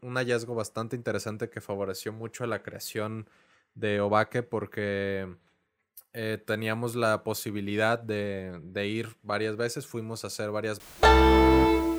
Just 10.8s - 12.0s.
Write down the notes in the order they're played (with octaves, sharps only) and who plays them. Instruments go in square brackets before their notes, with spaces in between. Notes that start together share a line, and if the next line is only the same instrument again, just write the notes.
[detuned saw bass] C2 [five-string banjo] G3 A5 [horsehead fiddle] E4 [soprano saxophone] A4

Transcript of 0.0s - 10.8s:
hallazgo bastante interesante que favoreció mucho la creación de Obaque porque eh, teníamos la posibilidad de, ir varias veces. Fuimos a hacer varias